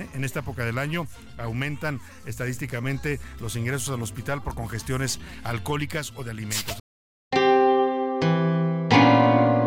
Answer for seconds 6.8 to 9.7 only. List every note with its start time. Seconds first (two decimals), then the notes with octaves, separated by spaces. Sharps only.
7.32 C4 G4
8.22 E3
8.91 A#2 B3 C#4 D4 F4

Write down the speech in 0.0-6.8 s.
¿eh? En esta época del año aumentan estadísticamente los ingresos al hospital por congestiones alcohólicas o de alimentos.